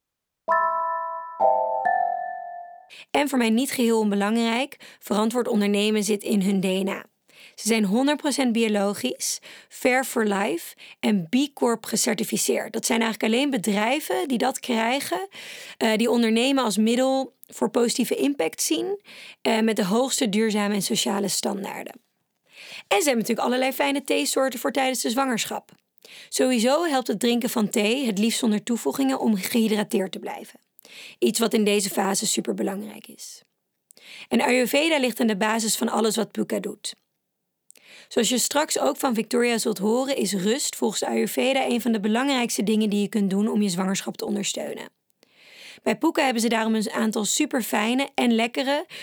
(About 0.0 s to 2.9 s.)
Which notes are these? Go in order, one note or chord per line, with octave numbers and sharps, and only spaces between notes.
E5 B5 C6 E6 A6
C5 D#5 E5 G5 A5
F5 F#5 A6